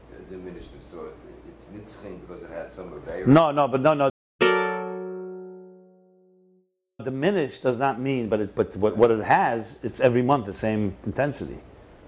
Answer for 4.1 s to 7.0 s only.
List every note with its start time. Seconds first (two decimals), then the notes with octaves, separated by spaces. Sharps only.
4.41 F#3 A4 A#4 D5